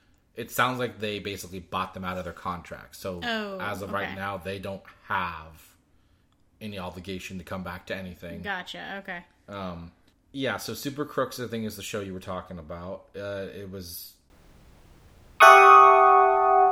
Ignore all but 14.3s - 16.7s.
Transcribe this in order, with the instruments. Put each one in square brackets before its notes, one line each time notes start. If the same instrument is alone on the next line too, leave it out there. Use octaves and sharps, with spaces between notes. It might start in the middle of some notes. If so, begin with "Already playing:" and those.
[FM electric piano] G4 E5 F#5 A5 C#6 D#6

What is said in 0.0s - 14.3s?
it sounds like they basically bought them out of their contract. So Oh, as of right now, they don't have any obligation to come back to anything. Gotcha. Okay. Yeah, so Super Crooks, I think, is the show you were talking about. Uh, it was